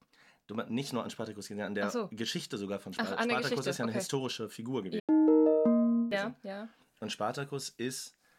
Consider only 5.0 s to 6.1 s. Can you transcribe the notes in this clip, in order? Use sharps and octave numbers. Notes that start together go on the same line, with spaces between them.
D#4
A#4
D#5
A#3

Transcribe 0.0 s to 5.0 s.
Du meinst nicht nur an Spartacus, gesehen, an der Ach so. Geschichte sogar von Ach, Spartacus. der Spartacus ist ja eine okay. historische Figur gewesen.